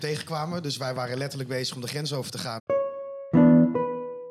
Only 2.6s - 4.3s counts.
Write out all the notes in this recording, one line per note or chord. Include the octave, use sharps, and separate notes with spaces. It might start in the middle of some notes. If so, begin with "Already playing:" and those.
C#5
E3 B3 D4
B4